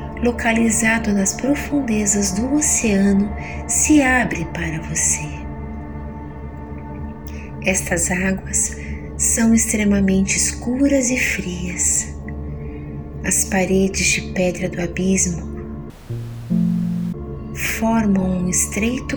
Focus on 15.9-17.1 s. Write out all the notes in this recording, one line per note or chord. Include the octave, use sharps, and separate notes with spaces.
A#2
F3 A3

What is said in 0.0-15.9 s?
localizado nas profundezas do oceano se abre para você. Estas águas são extremamente escuras e frias. As paredes de pedra do abismo